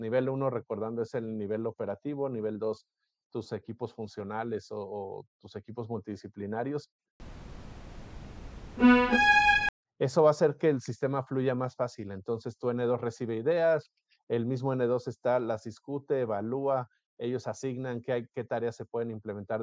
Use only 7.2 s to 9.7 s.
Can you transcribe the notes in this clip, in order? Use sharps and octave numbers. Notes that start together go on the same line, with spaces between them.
B3
G#5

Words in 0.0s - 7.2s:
Nivel 1, recordando, es el nivel operativo, nivel 2, tus equipos funcionales o, tus equipos multidisciplinarios.